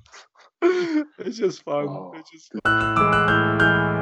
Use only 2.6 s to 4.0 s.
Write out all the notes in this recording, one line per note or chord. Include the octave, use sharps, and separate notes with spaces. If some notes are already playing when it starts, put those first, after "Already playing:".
A2 E6 F#6
E6 F#6
E3 G#3 D6 E6
E6 F#6
A2 F6 G6
E3 G#3 F6 G6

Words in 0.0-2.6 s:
It's just fun. It's just fun.